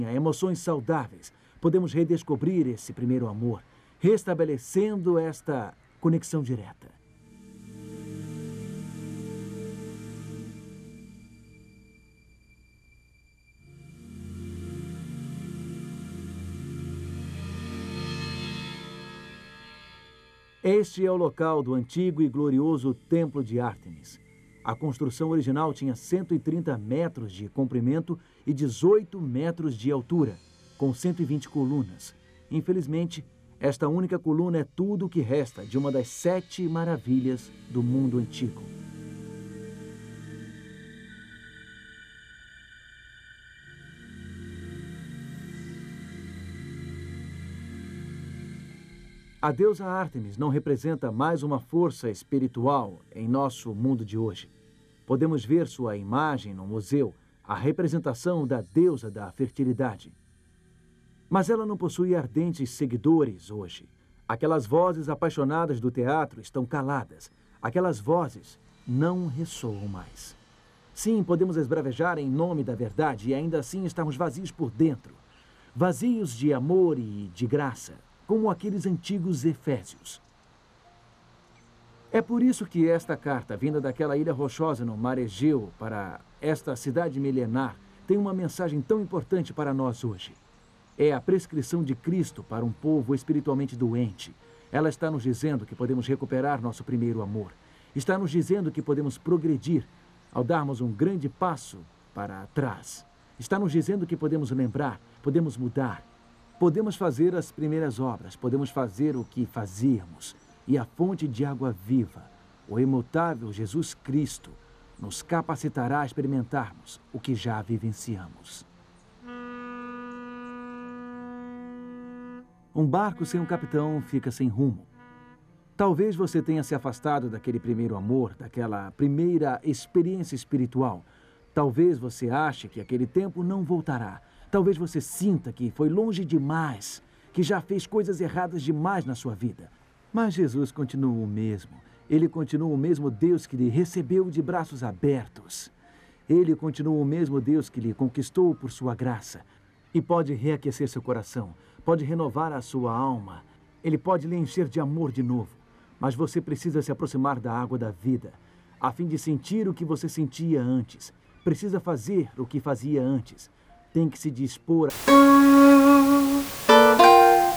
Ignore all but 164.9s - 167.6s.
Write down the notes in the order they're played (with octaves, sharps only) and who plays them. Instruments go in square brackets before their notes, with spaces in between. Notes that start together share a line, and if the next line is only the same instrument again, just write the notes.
[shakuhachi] C#4 [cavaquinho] C#5
[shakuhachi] A#3 [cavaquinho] A4 B4 D5
[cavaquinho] F4 G5 [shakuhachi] A#4